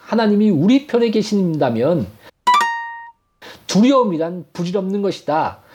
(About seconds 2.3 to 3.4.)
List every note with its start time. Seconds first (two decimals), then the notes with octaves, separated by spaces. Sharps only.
2.47 B5
2.54 D6
2.61 A#5